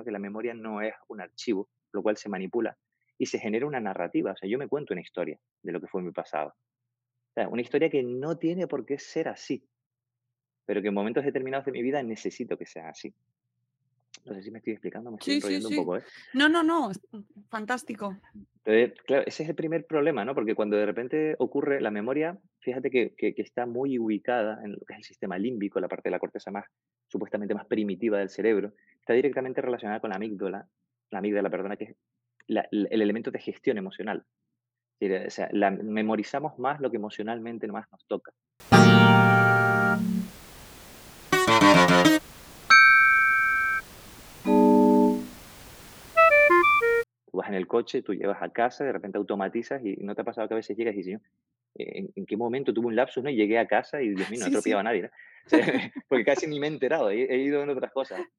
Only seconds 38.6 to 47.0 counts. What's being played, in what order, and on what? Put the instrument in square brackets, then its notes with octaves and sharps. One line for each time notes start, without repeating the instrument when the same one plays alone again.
[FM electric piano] A#2 F#3 A3 [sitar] D#3 G4 [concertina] A#3 A#4
[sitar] F#4
A2
G2
F2
F2
D#4
[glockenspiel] E6 G6 C#7 D7
[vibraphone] G3 B3 D#4 G#4 D5 A5
[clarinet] E5
D5
F4
D6
A#4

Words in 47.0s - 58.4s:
Tú vas en el coche, tú llevas a casa, de repente automatizas y no te ha pasado que a veces llegas y dices, ¿en, en qué momento tuve un lapsus, ¿no? Y llegué a casa y, Dios mío, no he atropellado a nadie, ¿no? porque casi ni me he enterado, he, he, ido en otras cosas.